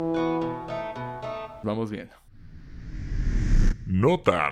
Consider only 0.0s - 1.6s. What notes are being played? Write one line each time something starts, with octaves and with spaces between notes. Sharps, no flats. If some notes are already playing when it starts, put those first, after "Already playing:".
Already playing: E3
B3 F#4 B4
B2
A3 D#4
B2
A3 D#4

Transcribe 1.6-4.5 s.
vamos viendo. Nota